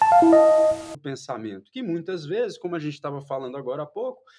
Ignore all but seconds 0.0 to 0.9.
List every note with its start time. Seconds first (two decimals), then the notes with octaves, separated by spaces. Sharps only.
0.02 A5
0.12 F5
0.22 E4
0.33 D#5